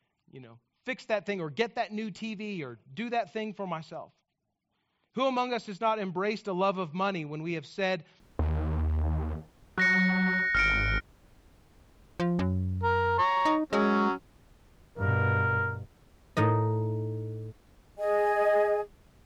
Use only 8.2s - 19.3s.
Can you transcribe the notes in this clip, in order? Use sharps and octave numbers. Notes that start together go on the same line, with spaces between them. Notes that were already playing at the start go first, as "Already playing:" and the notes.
D#2
F#3 F#6 A#6 C#7
G#1 F6 C#7 D7
F3
F#2
A#4
C#5 A#5 C#6
D#4
F#3 G#3 C#4
G2 B2 A#4
A2 D#4 D#5
G#4 D#5 G#5